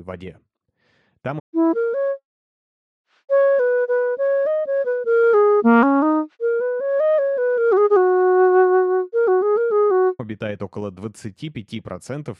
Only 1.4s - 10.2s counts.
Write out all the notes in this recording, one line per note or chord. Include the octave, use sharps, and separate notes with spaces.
E4
A#4
C#5
C#5
B4
B4
C#5
D#5
C#5
B4
A#4
G#4
A#3
C#4
D#4
A#4
B4
C#5
D#5
C#5
B4
A#4
F#4
G#4
G#4
F#4
A#4
F#4
G#4
A#4
G#4
F#4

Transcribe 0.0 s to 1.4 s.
воде. Там